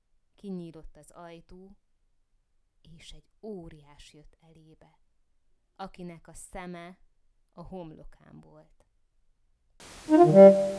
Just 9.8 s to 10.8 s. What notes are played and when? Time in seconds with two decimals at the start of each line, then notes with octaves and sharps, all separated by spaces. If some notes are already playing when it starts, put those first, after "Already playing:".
10.10 D#4
10.18 F4
10.25 D#3
10.32 G3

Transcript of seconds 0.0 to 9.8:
kinyílott az ajtó, és egy óriás jött elébe. akinek a szeme a homlokán volt.